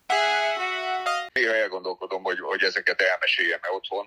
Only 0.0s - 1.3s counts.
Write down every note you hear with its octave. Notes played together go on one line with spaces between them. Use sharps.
G#4 E5 F#5
F#4
D#5 F5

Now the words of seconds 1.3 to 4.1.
Néha elgondolkodom, hogy, hogy ezeket elmeséljem-e otthon.